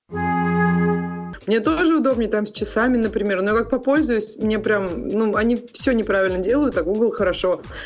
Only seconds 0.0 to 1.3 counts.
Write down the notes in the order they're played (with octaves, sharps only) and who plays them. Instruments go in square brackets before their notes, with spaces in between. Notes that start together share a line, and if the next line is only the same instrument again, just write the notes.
[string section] F2 [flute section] G#4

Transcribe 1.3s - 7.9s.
Мне тоже удобнее там с часами, например. Но я как попользуюсь, мне прям, ну, они все неправильно делают, а Google хорошо. То